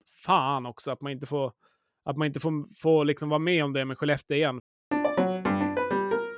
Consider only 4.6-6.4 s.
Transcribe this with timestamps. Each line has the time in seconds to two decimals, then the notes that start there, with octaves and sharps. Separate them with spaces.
4.91 D4
5.05 D5
5.17 F#3
5.45 G2
5.61 D4
5.77 B4
5.91 G3
6.11 A#4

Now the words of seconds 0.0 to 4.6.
fan också, att man inte får, att man inte får, får liksom vara med om det med Skellefteå igen.